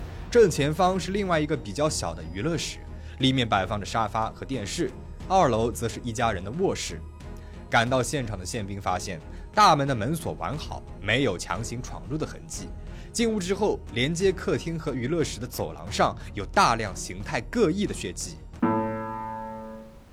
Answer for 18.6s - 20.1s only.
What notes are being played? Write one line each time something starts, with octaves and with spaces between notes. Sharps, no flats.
A2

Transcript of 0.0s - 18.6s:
正前方是另外一个比较小的娱乐室，里面摆放着沙发和电视。二楼则是一家人的卧室。赶到现场的宪兵发现，大门的门锁完好，没有强行闯入的痕迹。进屋之后，连接客厅和娱乐室的走廊上有大量形态各异的血迹。